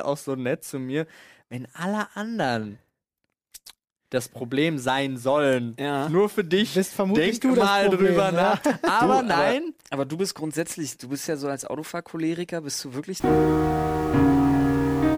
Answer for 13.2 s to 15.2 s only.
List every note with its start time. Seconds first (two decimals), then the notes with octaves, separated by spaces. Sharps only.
13.24 D#2 D#3 F#4
14.13 D#2 C#3
15.02 D#4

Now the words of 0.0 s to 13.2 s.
auch so nett zu mir, wenn alle anderen das Problem sein sollen. Ja. Nur für dich. Bist vermutlich Denk du mal Problem, drüber ne? nach. Aber Du, nein. Aber, aber du bist grundsätzlich, du bist ja so als Autofahrcholeriker, bist du wirklich